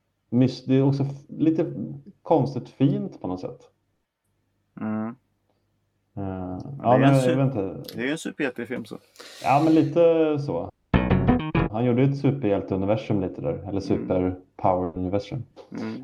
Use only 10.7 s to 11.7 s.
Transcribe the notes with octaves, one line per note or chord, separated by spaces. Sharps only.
B1 A2
F1 F#2 C3 F#3
E1 G2 B3
D#3
F1 C#3 E3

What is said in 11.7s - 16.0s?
Han gjorde ett superhjälteuniversum lite där, eller mm. superpower-universum. Mm.